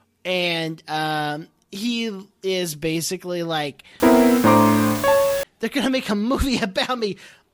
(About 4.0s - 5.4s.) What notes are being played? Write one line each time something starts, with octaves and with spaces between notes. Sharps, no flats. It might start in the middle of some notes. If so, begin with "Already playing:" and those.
B3 C4 E4 A#4
A2 D4 C5 A#5 C6 D6
C#5 A5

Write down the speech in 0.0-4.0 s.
And um he is basically like